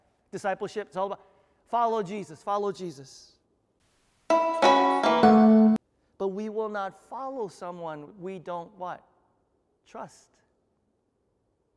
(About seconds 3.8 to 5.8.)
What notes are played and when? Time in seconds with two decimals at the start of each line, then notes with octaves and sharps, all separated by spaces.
4.30 E4
4.62 C#4 F#4 B5
5.03 E3 A#3
5.23 A3 F#5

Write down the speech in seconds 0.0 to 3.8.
Discipleship, it's all about follow Jesus, follow Jesus.